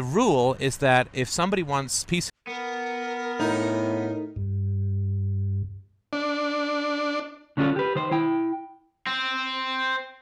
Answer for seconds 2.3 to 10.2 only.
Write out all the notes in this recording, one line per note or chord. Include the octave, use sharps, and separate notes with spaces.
B3 A#4
A2 D#4
G2
D4
D3 C#4 D4 F4 A4
G4 B4
D#3 C5
E4 G5
C4